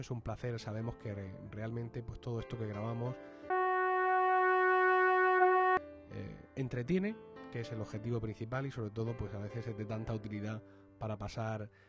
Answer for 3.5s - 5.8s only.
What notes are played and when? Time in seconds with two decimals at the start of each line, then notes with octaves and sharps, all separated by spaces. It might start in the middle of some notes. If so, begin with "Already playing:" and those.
Already playing: F#4
5.41 F#4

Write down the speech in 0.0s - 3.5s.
Es un placer. Sabemos que realmente pues todo esto que grabamos